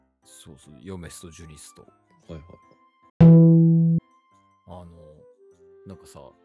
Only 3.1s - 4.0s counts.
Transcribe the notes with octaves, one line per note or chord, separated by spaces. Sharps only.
E3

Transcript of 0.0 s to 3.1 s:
そうそうヨメスとジュニスとはいはい。